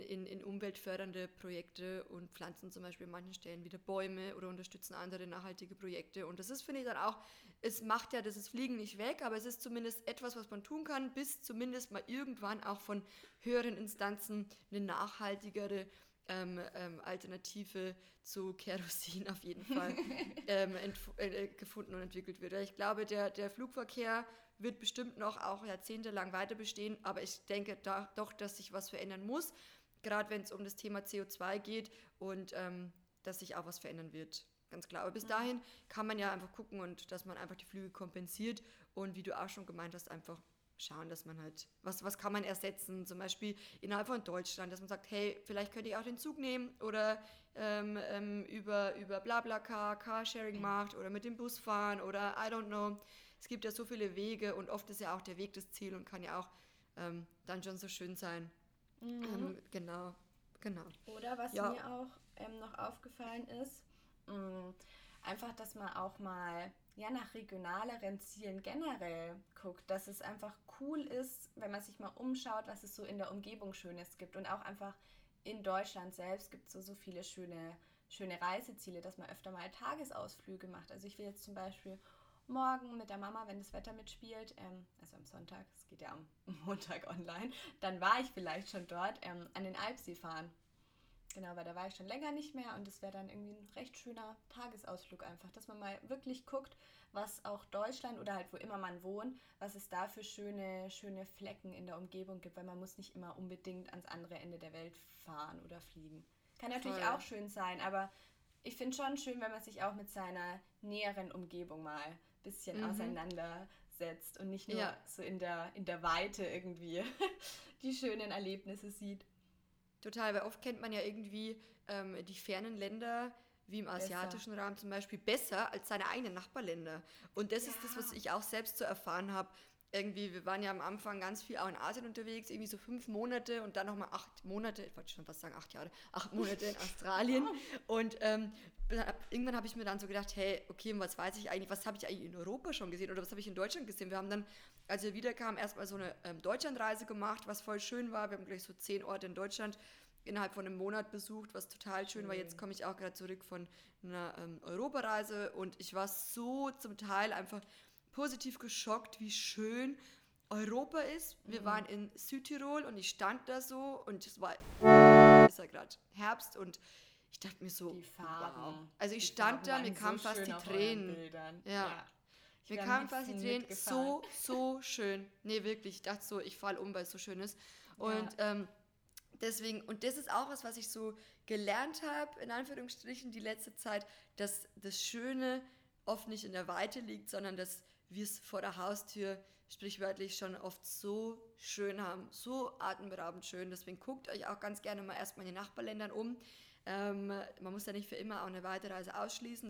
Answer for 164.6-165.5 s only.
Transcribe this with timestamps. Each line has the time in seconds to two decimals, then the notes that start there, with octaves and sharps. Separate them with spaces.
164.83 D3 A3 F#4 A4